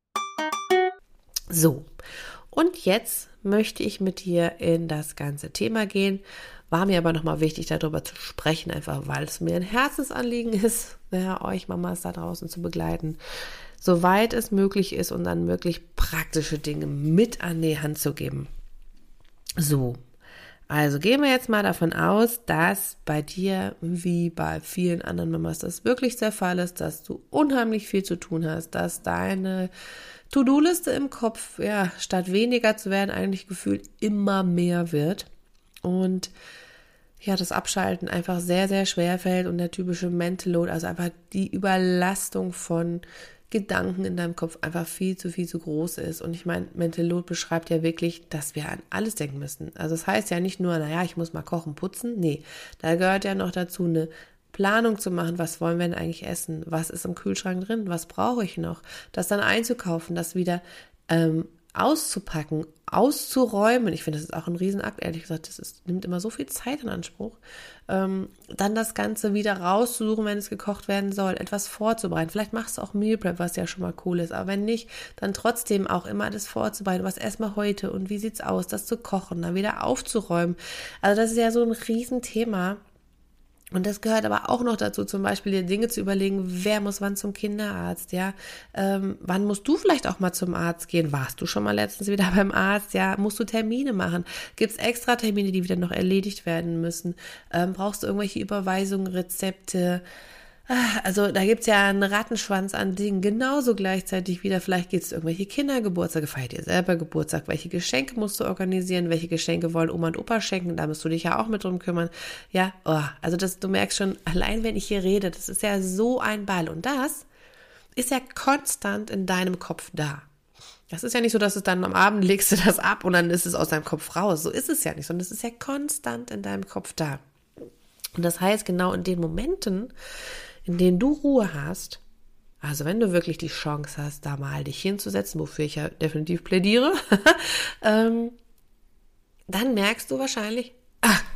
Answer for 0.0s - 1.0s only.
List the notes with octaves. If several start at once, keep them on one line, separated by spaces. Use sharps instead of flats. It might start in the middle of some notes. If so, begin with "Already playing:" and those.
D6
D#4
D6
F#4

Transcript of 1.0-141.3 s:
So, und jetzt möchte ich mit dir in das ganze Thema gehen. War mir aber nochmal wichtig, darüber zu sprechen, einfach weil es mir ein Herzensanliegen ist, ja, euch Mamas da draußen zu begleiten, soweit es möglich ist und dann wirklich praktische Dinge mit an die Hand zu geben. So, also gehen wir jetzt mal davon aus, dass bei dir wie bei vielen anderen Mamas das wirklich der Fall ist, dass du unheimlich viel zu tun hast, dass deine To-Do-Liste im Kopf, ja, statt weniger zu werden, eigentlich gefühlt immer mehr wird. Und ja, das Abschalten einfach sehr, sehr schwer fällt und der typische Mental Load, also einfach die Überlastung von Gedanken in deinem Kopf einfach viel zu viel zu groß ist. Und ich meine, Mental Load beschreibt ja wirklich, dass wir an alles denken müssen. Also das heißt ja nicht nur, naja, ich muss mal kochen, putzen. Nee, da gehört ja noch dazu eine Planung zu machen, was wollen wir denn eigentlich essen? Was ist im Kühlschrank drin? Was brauche ich noch? Das dann einzukaufen, das wieder ähm, auszupacken, auszuräumen. Ich finde, das ist auch ein Riesenakt, ehrlich gesagt. Das ist, nimmt immer so viel Zeit in Anspruch. Ähm, dann das Ganze wieder rauszusuchen, wenn es gekocht werden soll, etwas vorzubereiten. Vielleicht machst du auch Meal Prep, was ja schon mal cool ist. Aber wenn nicht, dann trotzdem auch immer das vorzubereiten. Was erstmal heute und wie sieht's aus, das zu kochen, dann wieder aufzuräumen. Also das ist ja so ein Riesenthema. Und das gehört aber auch noch dazu, zum Beispiel dir Dinge zu überlegen, wer muss wann zum Kinderarzt, ja? Ähm, wann musst du vielleicht auch mal zum Arzt gehen? Warst du schon mal letztens wieder beim Arzt? Ja, musst du Termine machen? Gibt es extra Termine, die wieder noch erledigt werden müssen? Ähm, brauchst du irgendwelche Überweisungen, Rezepte? Ah, also da gibt's ja einen Rattenschwanz an Dingen. Genauso gleichzeitig wieder, vielleicht geht's irgendwelche Kindergeburtstage, feiert ihr selber Geburtstag, welche Geschenke musst du organisieren, welche Geschenke wollen Oma und Opa schenken, da musst du dich ja auch mit drum kümmern. Ja, oh, also das, du merkst schon, allein wenn ich hier rede, das ist ja so ein Ball. Und das ist ja konstant in deinem Kopf da. Das ist ja nicht so, dass es dann am Abend legst du das ab und dann ist es aus deinem Kopf raus. So ist es ja nicht, sondern es ist ja konstant in deinem Kopf da. Und das heißt, genau in den Momenten, in denen du Ruhe hast, also wenn du wirklich die Chance hast, da mal dich hinzusetzen, wofür ich ja definitiv plädiere, ähm, dann merkst du wahrscheinlich, ah,